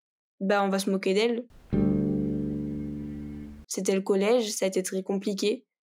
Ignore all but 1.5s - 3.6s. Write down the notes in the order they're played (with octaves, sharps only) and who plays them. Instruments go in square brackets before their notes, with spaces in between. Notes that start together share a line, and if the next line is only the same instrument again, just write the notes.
[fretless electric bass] D2 G3